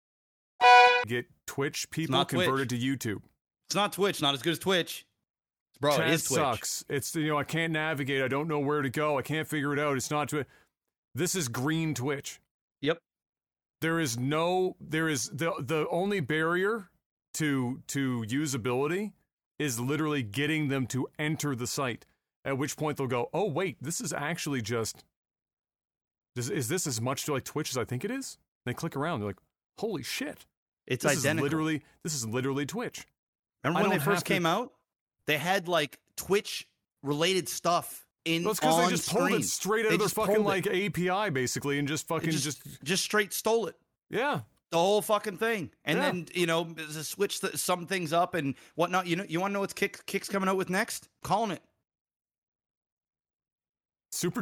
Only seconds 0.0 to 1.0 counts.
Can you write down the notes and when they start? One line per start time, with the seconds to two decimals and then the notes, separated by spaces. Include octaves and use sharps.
0.62 B4 F#5 G#5